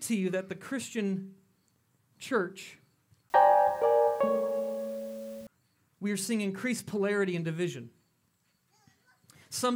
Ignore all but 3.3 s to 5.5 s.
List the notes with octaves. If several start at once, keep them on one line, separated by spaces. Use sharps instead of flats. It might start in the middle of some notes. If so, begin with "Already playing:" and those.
C5 D5 G5 G#5 A#5
A#4 D5 G#5
A3 C#5